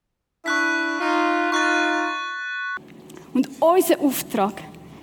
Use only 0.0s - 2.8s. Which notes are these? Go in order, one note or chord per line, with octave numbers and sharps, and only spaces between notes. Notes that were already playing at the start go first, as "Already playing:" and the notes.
D4 E4 C#6 F#6 B6
D#4 F4
D#4 F4 C#6 F#6 A6